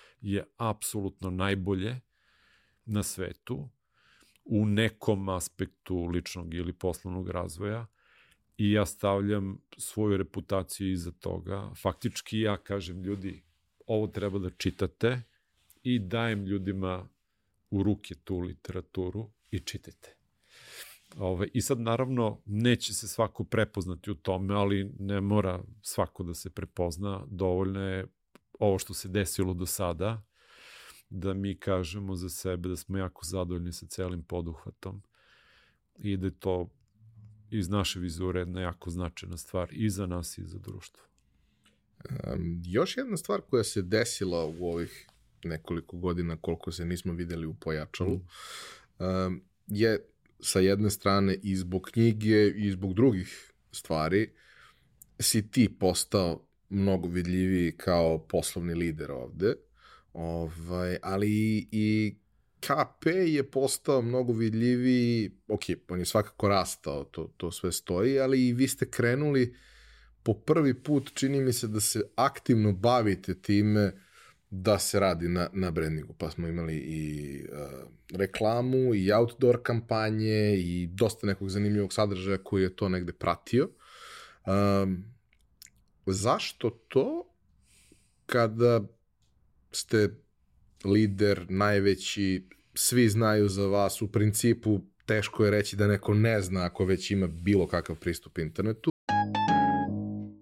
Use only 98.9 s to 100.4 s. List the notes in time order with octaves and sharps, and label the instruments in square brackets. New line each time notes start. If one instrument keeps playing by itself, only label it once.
[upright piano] G#1 [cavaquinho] G#5
[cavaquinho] A5
[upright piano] F#2 D3 G#3 [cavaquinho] G#5
[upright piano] G#1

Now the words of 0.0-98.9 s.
je apsolutno najbolje na svetu u nekom aspektu ličnog ili poslovnog razvoja. I ja stavljam svoju reputaciju iza toga. Faktički ja kažem ljudi, ovo treba da čitate i dajem ljudima u ruke tu literaturu i čitajte. Ove, I sad naravno neće se svako prepoznati u tome, ali ne mora svako da se prepozna, dovoljno je ovo što se desilo do sada, da mi kažemo za sebe da smo jako zadovoljni sa celim poduhvatom i da je to iz naše vizure jedna jako značajna stvar i za nas i za društvo. Um, još jedna stvar koja se desila u ovih nekoliko godina koliko se nismo videli u pojačalu, um, je sa jedne strane i zbog knjige i zbog drugih stvari si ti postao mnogo vidljiviji kao poslovni lider ovde, ovaj, ali i, i KP je postao mnogo vidljiviji, ok, on je svakako rastao, to, to sve stoji, ali i vi ste krenuli po prvi put, čini mi se da se aktivno bavite time uh, da se radi na, na brandingu, pa smo imali i uh, reklamu i outdoor kampanje i dosta nekog zanimljivog sadržaja koji je to negde pratio. Um, zašto to kada ste lider, najveći, svi znaju za vas, u principu teško je reći da neko ne zna ako već ima bilo kakav pristup internetu.